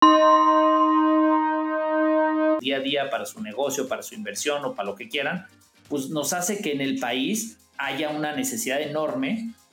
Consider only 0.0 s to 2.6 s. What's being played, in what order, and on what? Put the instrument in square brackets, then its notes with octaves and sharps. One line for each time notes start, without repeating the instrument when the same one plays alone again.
[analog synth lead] D#4 [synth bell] C6